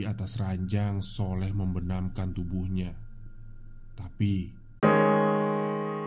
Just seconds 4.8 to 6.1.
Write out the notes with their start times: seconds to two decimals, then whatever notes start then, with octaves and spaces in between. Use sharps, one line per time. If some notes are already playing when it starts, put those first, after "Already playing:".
4.83 D#3 G#3 C#4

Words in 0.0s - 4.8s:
atas ranjang, Soleh membenamkan tubuhnya, tapi